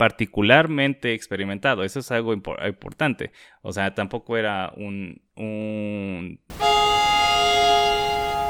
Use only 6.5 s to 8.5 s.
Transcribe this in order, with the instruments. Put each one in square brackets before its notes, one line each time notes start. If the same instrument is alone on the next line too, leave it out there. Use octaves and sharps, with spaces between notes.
[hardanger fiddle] G#4 F5